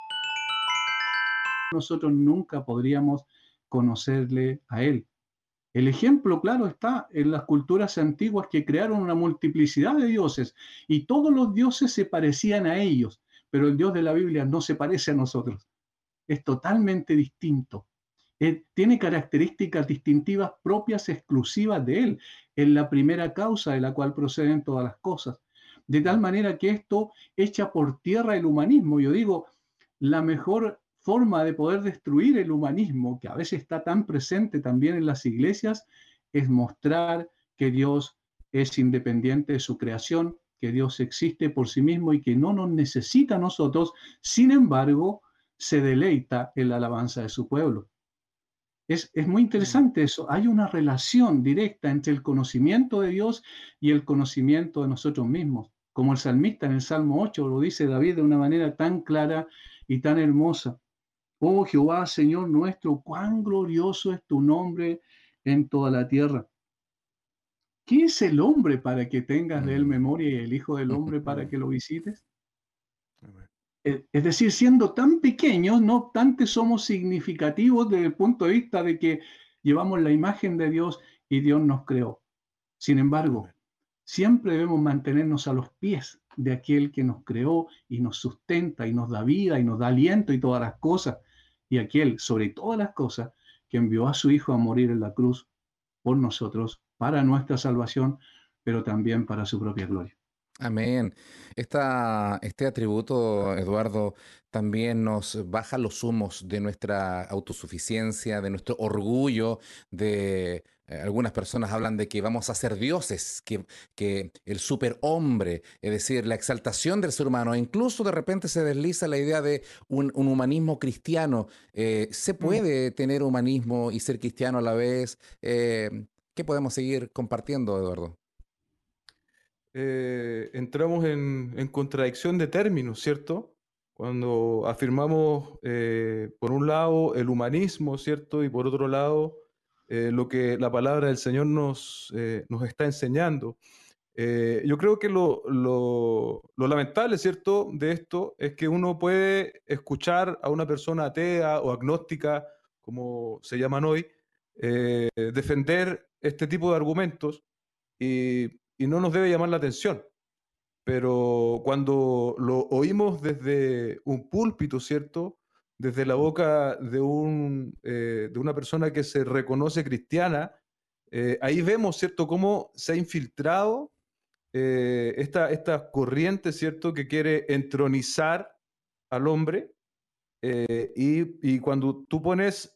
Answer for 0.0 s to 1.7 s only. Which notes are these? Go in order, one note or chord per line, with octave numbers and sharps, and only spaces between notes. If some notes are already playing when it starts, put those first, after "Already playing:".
Already playing: A5
F#6 F#7
E7
A5
D7
E6 F#7
F#7
B5 C7
D7
G6 C7
A6
B5
G6
G6
C6 E7